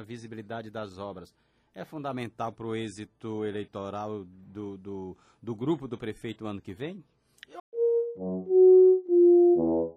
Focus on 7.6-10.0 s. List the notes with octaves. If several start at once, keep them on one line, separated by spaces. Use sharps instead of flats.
A#4
F#2
F#4
F4
E2